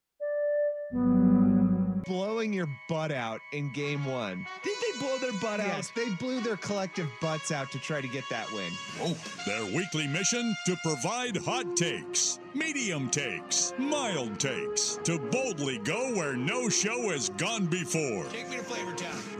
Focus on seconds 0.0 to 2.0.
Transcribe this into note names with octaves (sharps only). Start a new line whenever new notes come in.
D5
G#1 F#3 G3 B3